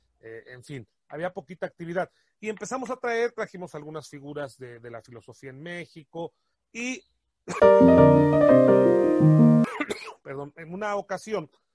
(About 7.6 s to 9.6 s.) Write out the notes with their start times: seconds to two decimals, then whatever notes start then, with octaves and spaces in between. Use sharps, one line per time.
7.62 G3 A#4 D5
7.80 F2
7.88 D#5
7.97 D3 A#4 D5
8.15 D4
8.33 D4 D#5
8.41 D5
8.48 C3 C5 D#5
8.68 G3 A#4 D5
8.85 F4
9.04 D#4
9.20 D#3
9.38 A#3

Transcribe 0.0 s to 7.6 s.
eh, en fin, había poquita actividad. Y empezamos a traer, trajimos algunas figuras de, de la filosofía en México y,